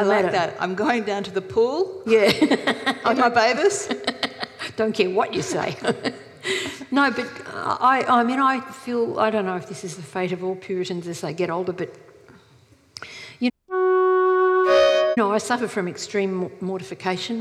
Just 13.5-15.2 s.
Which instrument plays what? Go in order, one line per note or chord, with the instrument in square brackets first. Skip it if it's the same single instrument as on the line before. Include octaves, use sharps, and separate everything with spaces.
[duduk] F#4
[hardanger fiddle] C#5 D#5